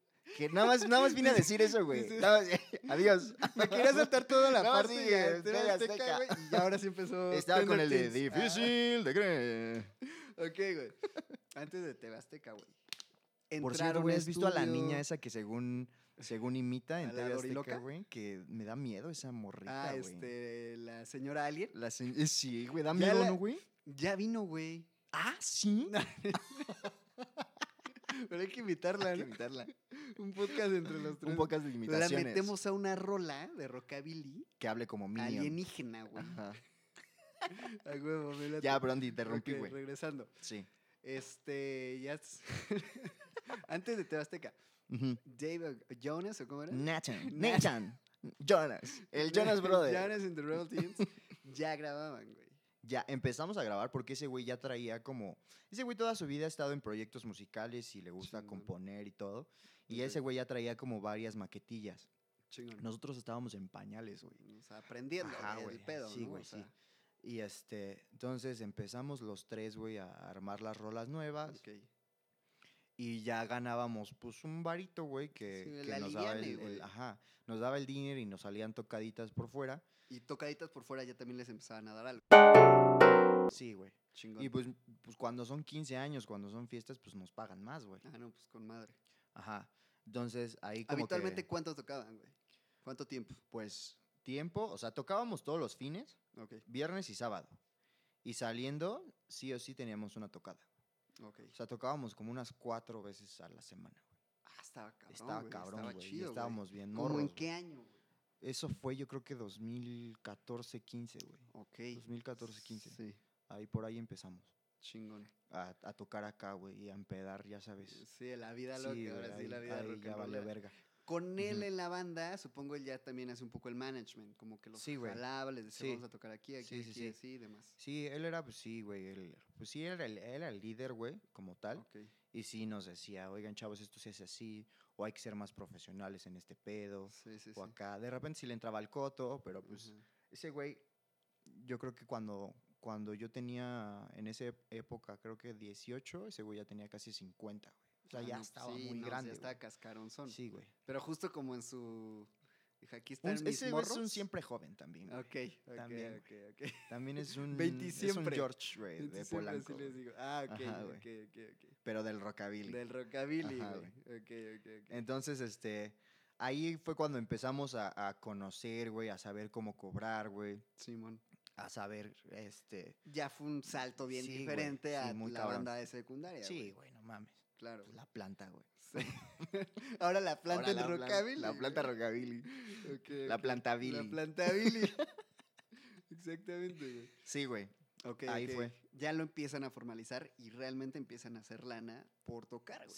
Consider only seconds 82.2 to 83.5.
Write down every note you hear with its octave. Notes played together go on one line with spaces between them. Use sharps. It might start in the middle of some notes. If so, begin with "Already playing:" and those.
G#3 D4 F#5 G5
C3 F#3 A4
F#3 C4 A#4 B4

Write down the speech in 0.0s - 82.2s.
Que nada más, nada más vine a decir eso, güey. Dices- Nada más- Adiós. Me quería saltar toda la No, parte sí, de TV Azteca, Azteca. güey, y ahora sí empezó. Estaba con el de difícil de creer. Ah, ok, güey. Antes de TV Azteca, güey. Por cierto, Entraron güey, a ¿has visto a la estudio- niña esa que según, según imita en ¿A la TV Doriloca? Azteca, güey? Que me da miedo esa morrita, Ah, güey. este, la señora Alien. La se- eh, sí, güey, da Ya miedo, la- ¿no, güey? Ya vino, güey. Ah, sí. Pero hay que invitarla, Hay que invitarla. Un podcast entre los tres. Un podcast de La imitaciones. metemos a una rola de rockabilly Que hable como Minion. alienígena, güey. Ajá. A huevo, me. Ya, te interrumpí, güey. regresando. Sí. Este, ya. es- Antes de TV Azteca. Ujú. David Jonas, ¿o cómo era? Nathan. Nat- Nathan. Jonas. El Jonas Brother. Jonas and the Rebel Teens. ya grababan, güey. Ya empezamos a grabar porque ese güey ya traía como. Ese güey toda su vida ha estado en proyectos musicales y le gusta Chingón. componer y todo. Y ese güey ya traía como varias maquetillas. Chingón. Nosotros estábamos en pañales, güey. O sea, aprendiendo Ajá, el pedo, Sí, ¿no? güey, O sea, sí. Y este, entonces empezamos los tres, güey, a armar las rolas nuevas. ok. Y ya ganábamos, pues, un varito, güey, que, Sí, que la nos daba el, el- ajá, nos daba el dinero y nos salían tocaditas por fuera. Y tocaditas por fuera ya también les empezaban a dar algo.